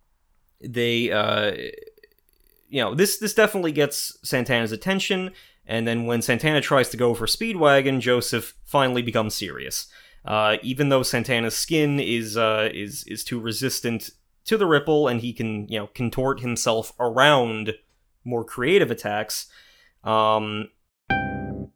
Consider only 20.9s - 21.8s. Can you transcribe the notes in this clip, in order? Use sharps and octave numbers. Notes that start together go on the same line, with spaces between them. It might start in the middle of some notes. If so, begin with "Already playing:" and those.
C#2 G2 C3 G5